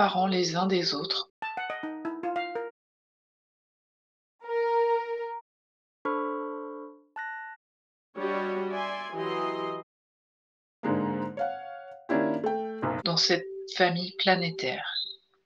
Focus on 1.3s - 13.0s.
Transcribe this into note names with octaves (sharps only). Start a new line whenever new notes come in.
A5
F#5
D#5
D#4
E4
F4
F5
A#4
A#4
D4 A4 C5 B5 C#6 F6
A5 F#6 A#6
G3 D4 F#4 G4 C#5 D#5
D5 E5 G#5 C6
E3 F#3 G4 D#5 C6
G#2 D3 G#3 A#3
C#5 F5 F#5
D#3 A#3 C#4 D4 E4 G4
A3 G5
F#1 B1 F#2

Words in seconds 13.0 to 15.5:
dans cette famille planétaire.